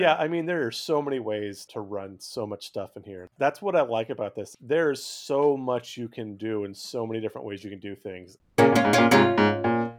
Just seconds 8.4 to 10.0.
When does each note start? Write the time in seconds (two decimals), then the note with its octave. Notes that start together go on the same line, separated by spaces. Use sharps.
8.58 A#2 C#3 A#3 C#4
8.72 A#2
8.75 C#4 F4
8.85 G#2
8.93 A#2 C#4 F4
9.11 G#2 C3 C#4 F4
9.38 G#2
9.64 A#2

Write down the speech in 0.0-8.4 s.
Yeah, I mean, there are so many ways to run so much stuff in here. That's what I like about this. There's so much you can do and so many different ways you can do things,